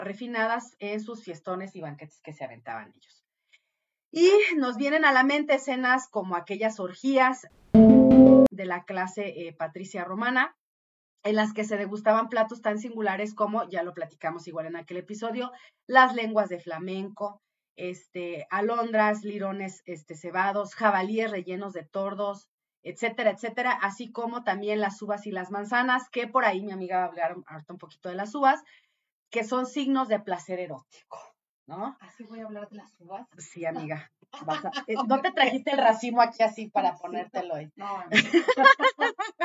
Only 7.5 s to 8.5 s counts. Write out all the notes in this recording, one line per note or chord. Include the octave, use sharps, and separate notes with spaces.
A3
C4
C4
C#5